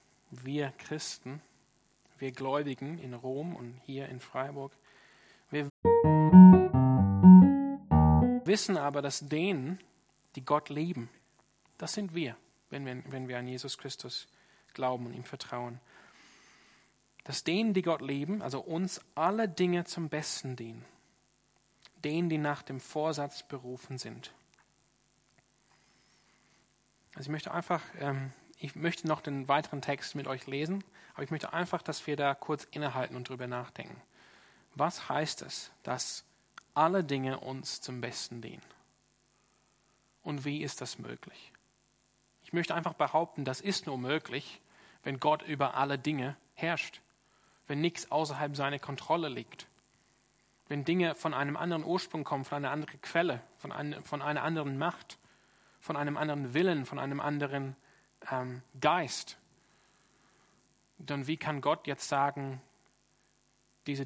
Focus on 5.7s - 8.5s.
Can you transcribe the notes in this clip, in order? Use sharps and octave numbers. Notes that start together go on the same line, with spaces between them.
A#4
D#3
F#3
F#4
C3
G2
F#3
C#4
D#2
B3